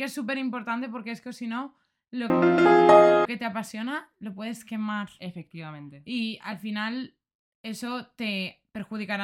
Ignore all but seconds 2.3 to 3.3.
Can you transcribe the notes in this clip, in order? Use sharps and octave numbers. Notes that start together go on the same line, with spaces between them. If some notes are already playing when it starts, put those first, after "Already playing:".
Already playing: F3 C4 D#4
F4
F4
G#4
D#5 G#5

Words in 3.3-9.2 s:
que te apasiona lo puedes quemar. Efectivamente. Y al final eso te perjudicará